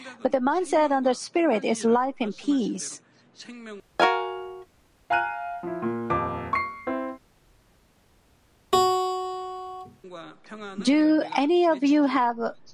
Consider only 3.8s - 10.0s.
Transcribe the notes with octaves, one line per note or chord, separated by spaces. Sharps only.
F#4 A#4 F5 G#5
F5 G#5 A#5 F6 F#6 D#7
F3 E4
A#2
D#1 F2 D6
C#6 C7
C4 E4
F#4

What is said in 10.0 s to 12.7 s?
Do any of you have